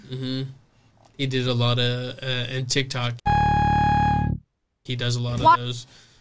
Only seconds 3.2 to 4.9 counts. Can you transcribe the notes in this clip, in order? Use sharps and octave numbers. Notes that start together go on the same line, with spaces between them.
D1 G#5